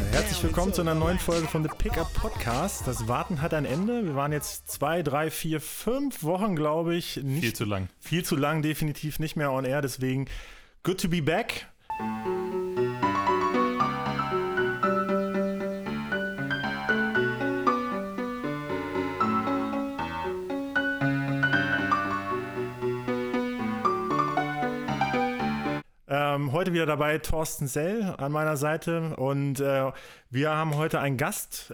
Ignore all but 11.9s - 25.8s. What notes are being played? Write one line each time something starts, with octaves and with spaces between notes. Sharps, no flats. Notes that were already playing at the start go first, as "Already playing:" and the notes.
Already playing: A5
A2
F#3
F#3
B2
G2 B5
C#6
F#3 B5
C#6
B3
C#2 D6
C#2
E6
F#3
B2 F#6
G3 E6
G3
G3
G3
D2
G3 F#6
C#3
G6
C#2
A3 F#6
B2 F#6
C#4
B3 D6
G3
B3
D3
F#2
F#2
A2 E6
C#4
C#4
E2
F#3
C#4
C#4 F#6
C#3
C#3
F#6
G2 G6
F#6
G2
D6
G2
C#6
B2
B2
B2
B3
B3
A2
F#3 D6
D3 C#6
D6
C#6
D3 F#5
B3
C#2
G5
B3
D2
D3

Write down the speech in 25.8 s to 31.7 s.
Ähm, heute wieder dabei Thorsten Sell an meiner Seite und äh, wir haben heute einen Gast.